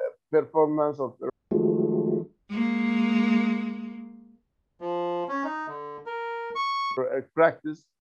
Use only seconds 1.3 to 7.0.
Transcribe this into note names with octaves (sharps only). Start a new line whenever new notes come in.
D#3 F3 F#3 G#3 A3
G#3 A#3
F3
C#4
D#4
D3
A#4
C#6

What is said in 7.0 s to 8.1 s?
uh, practice